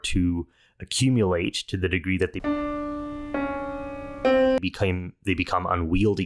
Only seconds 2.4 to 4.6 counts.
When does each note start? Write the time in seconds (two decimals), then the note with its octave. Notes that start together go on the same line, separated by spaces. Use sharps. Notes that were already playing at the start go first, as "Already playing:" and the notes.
2.44 D4
3.34 C#4
4.25 C4